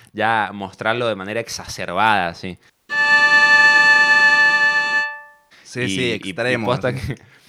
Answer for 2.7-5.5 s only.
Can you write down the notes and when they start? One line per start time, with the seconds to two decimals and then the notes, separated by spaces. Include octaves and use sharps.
2.95 D5 A5